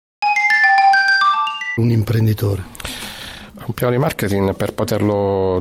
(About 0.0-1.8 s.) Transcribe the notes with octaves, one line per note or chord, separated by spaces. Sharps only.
G#5
C7
A6
G5
G5
G6
G6
D6
A5
F7
B6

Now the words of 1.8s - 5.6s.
un imprenditore? Un piano di marketing per poterlo